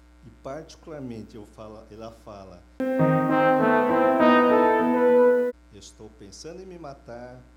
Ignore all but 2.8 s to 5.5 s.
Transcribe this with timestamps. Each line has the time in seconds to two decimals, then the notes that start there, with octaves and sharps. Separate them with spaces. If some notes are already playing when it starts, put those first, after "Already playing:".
Already playing: C4
2.99 D#3 D#4
3.29 C4 D#4
3.59 A3 B3
3.89 C4 E4
4.20 B3 D#4
4.50 E4 A4
4.80 B3
4.94 B4
5.10 B3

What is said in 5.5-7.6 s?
estou pensando em me matar,